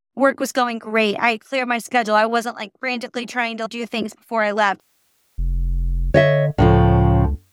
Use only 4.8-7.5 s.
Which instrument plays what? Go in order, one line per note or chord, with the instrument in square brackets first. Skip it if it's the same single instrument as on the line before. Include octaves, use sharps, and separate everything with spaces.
[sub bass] F1
[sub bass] D3 [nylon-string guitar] C#5 D#5 E5
[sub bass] C#2 [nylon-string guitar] A2 C#3 F3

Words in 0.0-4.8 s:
Work was going great. I cleared my schedule. I wasn't like frantically trying to do things before I left.